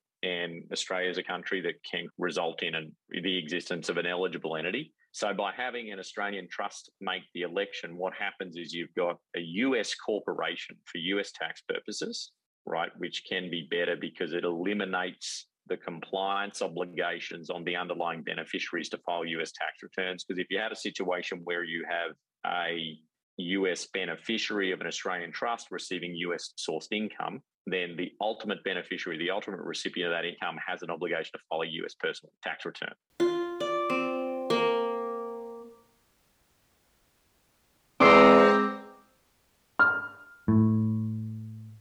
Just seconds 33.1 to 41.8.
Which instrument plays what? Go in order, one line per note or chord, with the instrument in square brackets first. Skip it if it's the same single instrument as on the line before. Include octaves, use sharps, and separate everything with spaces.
[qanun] F4
D5
C4
A#3
[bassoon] E2 [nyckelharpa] G#3 A#5 [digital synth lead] C4 [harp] D6 E6 C7
[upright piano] F6
[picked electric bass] A2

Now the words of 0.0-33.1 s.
And Australia is a country that can result in an, the existence of an eligible entity. So, by having an Australian trust make the election, what happens is you've got a US corporation for US tax purposes, right, which can be better because it eliminates the compliance obligations on the underlying beneficiaries to file US tax returns. Because if you had a situation where you have a US beneficiary of an Australian trust receiving US sourced income, then the ultimate beneficiary, the ultimate recipient of that income has an obligation to file a US personal tax return,